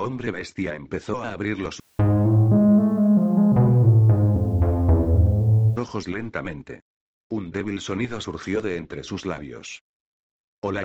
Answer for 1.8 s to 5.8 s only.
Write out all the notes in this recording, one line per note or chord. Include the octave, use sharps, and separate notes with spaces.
G#2
A2
G#3
A3
G#3
F3
G#3
C3
B2
A2
G#2
F2
F2
E2
G#2
A2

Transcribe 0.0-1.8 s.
hombre bestia empezó a abrir los